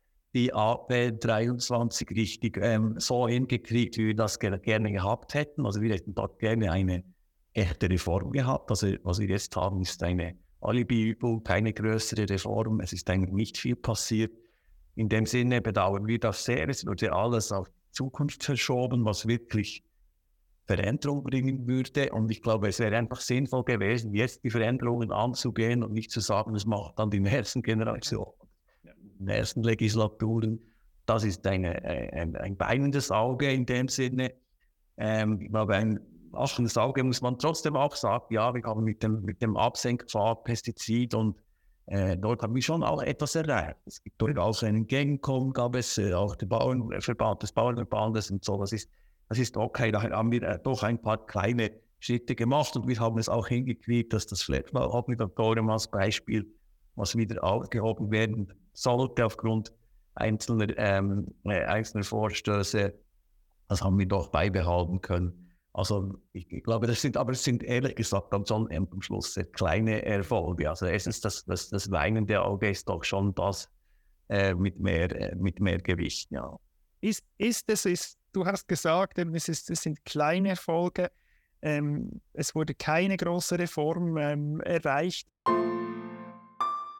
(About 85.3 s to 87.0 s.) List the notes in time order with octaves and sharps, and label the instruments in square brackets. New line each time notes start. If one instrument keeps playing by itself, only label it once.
[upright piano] A#2 F3 A3 C6
D6